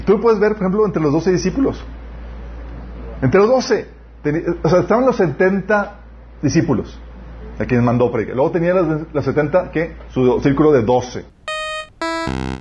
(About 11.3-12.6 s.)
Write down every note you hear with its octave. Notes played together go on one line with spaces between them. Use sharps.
D#5
E4
C2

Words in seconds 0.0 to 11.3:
Tú puedes ver, por ejemplo, entre los doce discípulos. Entre los doce. O sea, estaban los 70 discípulos a quienes mandó predicar. Luego tenía las, 70, ¿qué? Su círculo de 12.